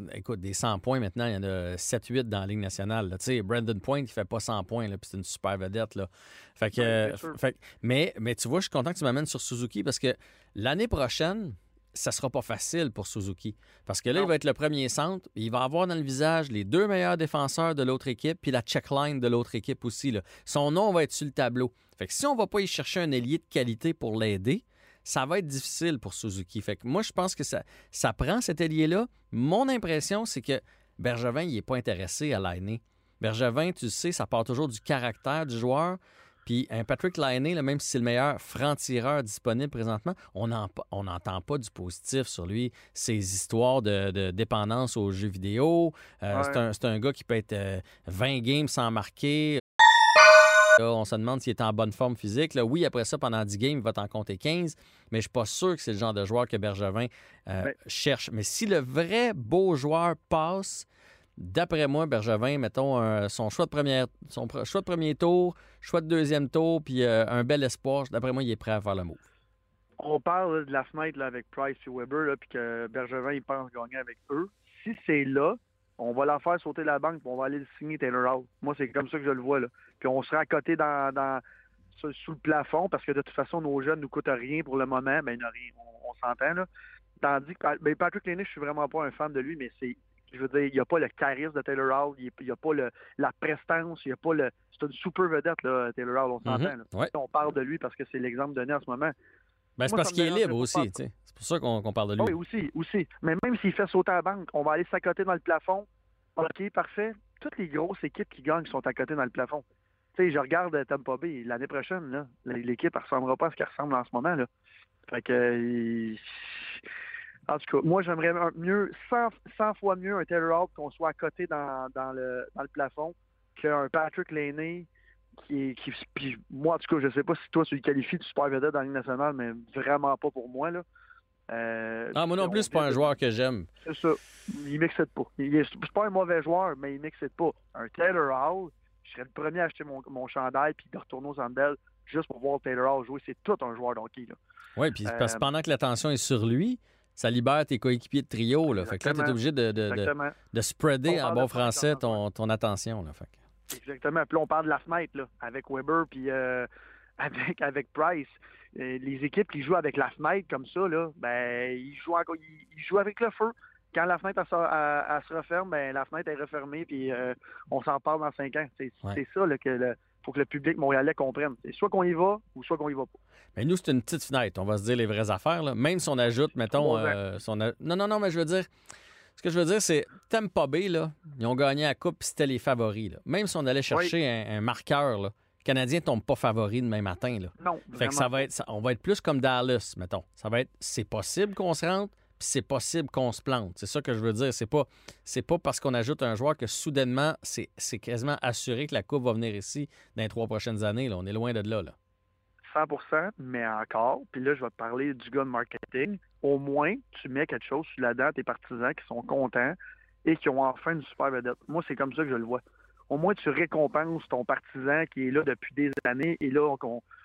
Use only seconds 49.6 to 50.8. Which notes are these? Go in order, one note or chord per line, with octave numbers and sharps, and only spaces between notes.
A5 A#5 A#6
D#5 C6 D6 F#6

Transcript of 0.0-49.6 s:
Écoute, des 100 points maintenant, il y en a 7-8 dans la Ligue nationale. Tu sais, Brandon Point, il fait pas 100 points, là, puis c'est une super vedette. Là. Fait que, Ouais, euh, fait mais, mais tu vois, je suis content que tu m'amènes sur Suzuki parce que l'année prochaine, ça sera pas facile pour Suzuki. Parce que là, Non. il va être le premier centre. Il va avoir dans le visage les deux meilleurs défenseurs de l'autre équipe, puis la checkline de l'autre équipe aussi. là. Son nom va être sur le tableau. Fait que si on va pas y chercher un ailier de qualité pour l'aider, ça va être difficile pour Suzuki. Fait que moi, je pense que ça, ça prend cet ailier-là. Mon impression, c'est que Bergevin, il est pas intéressé à l'aîner. Bergevin, tu le sais, ça part toujours du caractère du joueur. Puis un Patrick Laine, là, même si c'est le meilleur franc-tireur disponible présentement, on n'entend pas du positif sur lui. Ses histoires de, de dépendance aux jeux vidéo. Euh, Ouais. c'est, un, gars qui peut être euh, 20 games sans marquer.